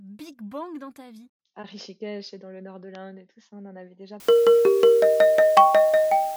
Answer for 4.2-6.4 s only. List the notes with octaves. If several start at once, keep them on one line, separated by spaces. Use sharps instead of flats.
A#4
A#4
G4
A#4
D#5
D#5
D#5
G5 C#6
D#5
D#5
G5